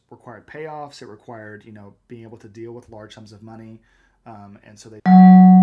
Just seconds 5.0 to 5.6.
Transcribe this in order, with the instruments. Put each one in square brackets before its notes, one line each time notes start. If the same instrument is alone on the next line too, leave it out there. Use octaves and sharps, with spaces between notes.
[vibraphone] F#3